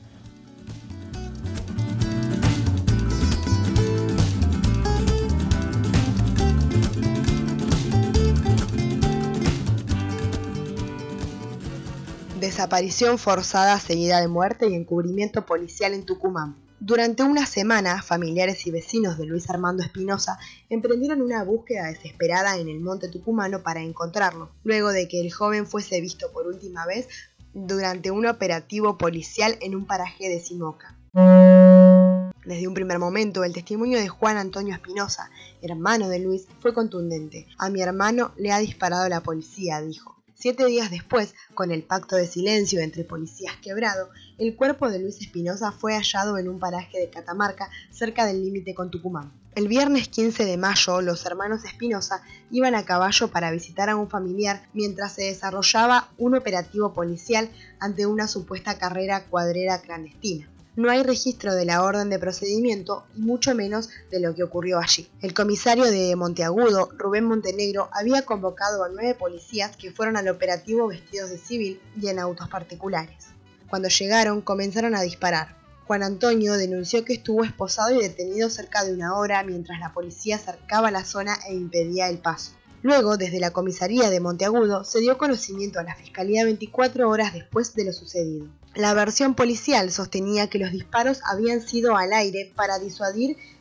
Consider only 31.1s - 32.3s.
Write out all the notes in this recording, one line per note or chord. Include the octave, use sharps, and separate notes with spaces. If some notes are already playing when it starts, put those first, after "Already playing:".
F#3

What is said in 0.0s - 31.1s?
Desaparición forzada seguida de muerte y encubrimiento policial en Tucumán. Durante una semana, familiares y vecinos de Luis Armando Espinosa emprendieron una búsqueda desesperada en el monte tucumano para encontrarlo, luego de que el joven fuese visto por última vez durante un operativo policial en un paraje de Simoca.